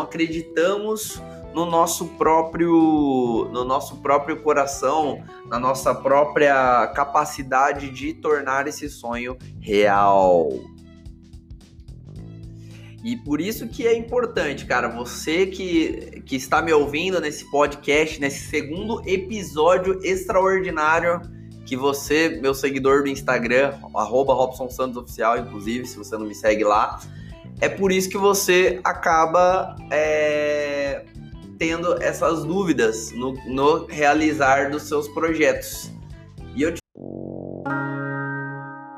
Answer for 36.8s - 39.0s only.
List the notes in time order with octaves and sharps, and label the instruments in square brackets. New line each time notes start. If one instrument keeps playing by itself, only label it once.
[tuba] F#1
[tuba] C#3 [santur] C#4 D#4